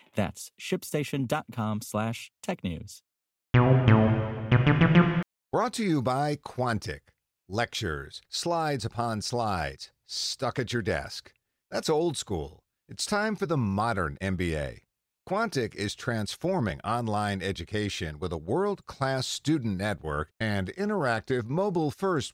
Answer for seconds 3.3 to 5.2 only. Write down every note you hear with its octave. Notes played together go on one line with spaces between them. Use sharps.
B2
C3
A2
B2
D3
E3
F3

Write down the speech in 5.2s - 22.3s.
Brought to you by Quantic. Lectures, slides upon slides, stuck at your desk. That's old school. It's time for the modern MBA. Quantic is transforming online education with a world class student network and interactive mobile first